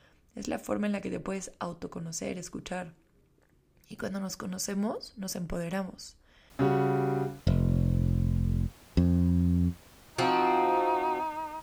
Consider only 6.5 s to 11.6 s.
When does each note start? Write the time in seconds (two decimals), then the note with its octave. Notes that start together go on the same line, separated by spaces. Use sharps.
6.59 C#3 G3 F#4
7.47 F1
8.97 F2
10.18 F3 C4 D#4 F#4